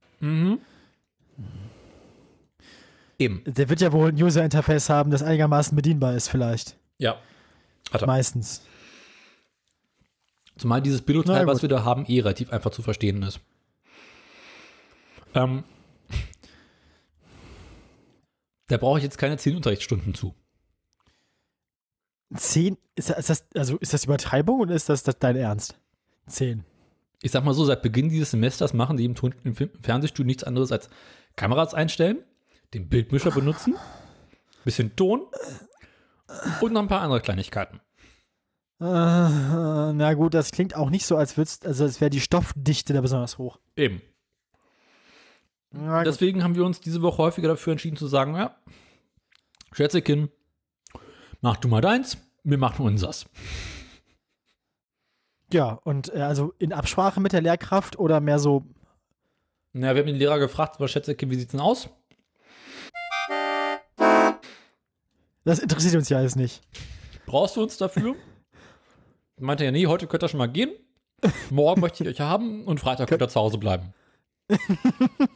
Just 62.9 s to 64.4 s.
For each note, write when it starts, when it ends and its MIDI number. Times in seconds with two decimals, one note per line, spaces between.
62.95 63.08 77
63.11 63.25 77
63.11 63.25 79
63.11 63.25 86
63.11 63.25 87
63.30 63.73 62
63.30 63.73 67
63.30 63.73 75
63.30 63.73 77
64.00 64.28 57
64.00 64.28 60
64.00 64.28 63
64.00 64.28 64
64.00 64.28 66